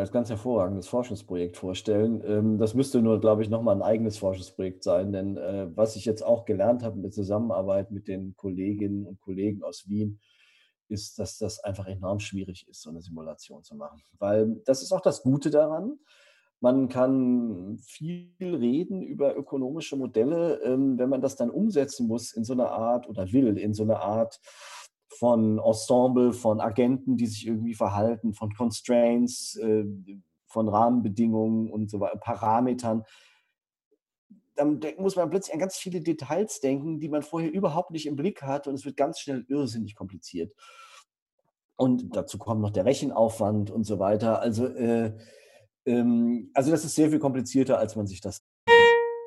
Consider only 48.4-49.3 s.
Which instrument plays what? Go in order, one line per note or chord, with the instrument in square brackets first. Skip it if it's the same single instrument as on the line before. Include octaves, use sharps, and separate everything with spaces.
[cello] A#4